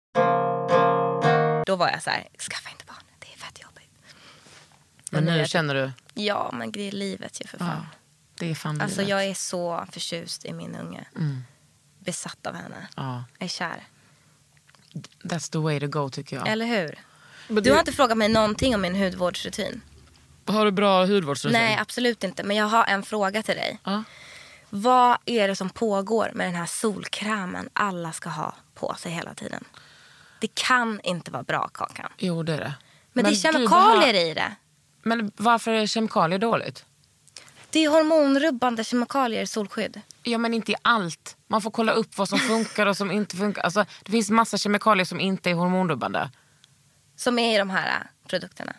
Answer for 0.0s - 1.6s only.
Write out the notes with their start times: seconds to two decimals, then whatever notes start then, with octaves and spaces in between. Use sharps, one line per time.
0.15 C#3 F3 A#3
0.68 C#3 F3 A#3
1.22 D#3 A#3 D#4 F#4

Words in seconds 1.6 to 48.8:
Då var jag så här, skaffa inte barn, det är fett jobbigt. men nu är nu det- känner du, Ja, men det är livet ju för fan. ja, det är fan Alltså livet. jag är så förtjust i min unge. Mm. Besatt av henne. Ja, Jag är kär. that's the way to go tycker jag. Eller hur? Men Du det- har inte frågat mig någonting om min hudvårdsrutin. Har du bra hudvårdsrutin? Nej, absolut inte. Men jag har en fråga till dig. Ja. Vad är det som pågår med den här solkrämen alla ska ha på sig hela tiden? Det kan inte vara bra, Kakan. Jo, det är det. Men, det är kemikalier behö- i det. Men varför är kemikalier dåligt? Det är hormonrubbande kemikalier i solskydd. Ja men inte i allt. Man får kolla upp vad som funkar och som inte funkar. Alltså, det finns massa kemikalier som inte är hormonrubbande. Som är i de här produkterna.